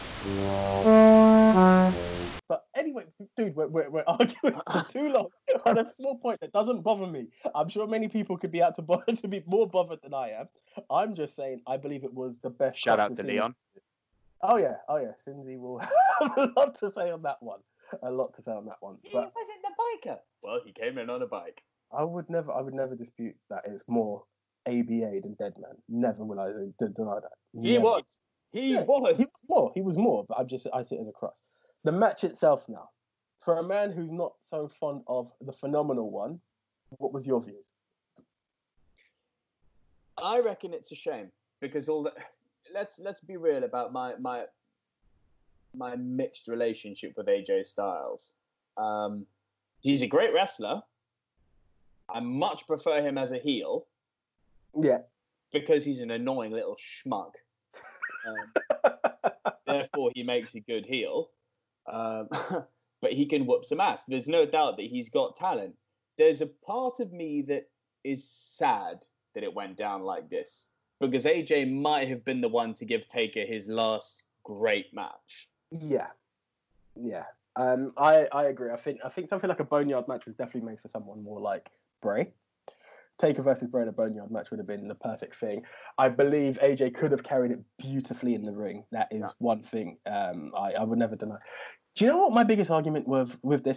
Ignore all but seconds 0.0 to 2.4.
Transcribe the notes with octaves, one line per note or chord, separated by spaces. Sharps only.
G2
A3
F#3
F2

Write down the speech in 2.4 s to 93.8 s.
But anyway, dude, we're, we're, we're arguing for too long on a small point that doesn't bother me. I'm sure many people could be out to bother to be more bothered than I am. I'm just saying I believe it was the best. Shout out to between- Leon. Oh yeah, oh yeah, Simsy will have a lot to say on that one. A lot to say on that one. He wasn't the biker. Well, he came in on a bike. I would never, I would never dispute that it's more ABA than Deadman. Never will I d- deny that. He was. He Yeah, was. He was more. He was more. But I'm just, I see it as a cross. The match itself now, for a man who's not so fond of the phenomenal one, what was your views? I reckon it's a shame because all the let's let's be real about my my my mixed relationship with AJ Styles. Um, he's a great wrestler. I much prefer him as a heel Yeah. because he's an annoying little schmuck. Um, therefore, he makes a good heel. Um, but he can whoop some ass. There's no doubt that he's got talent. There's a part of me that is sad that it went down like this because AJ might have been the one to give Taker his last great match. Yeah. Yeah. Um, I, I agree. I think I think something like a boneyard match was definitely made for someone more like Bray. Taker versus Bray in a boneyard match would have been the perfect thing. I believe AJ could have carried it beautifully in the ring. That is one thing um, I, I would never deny. Do you know what my biggest argument with with this?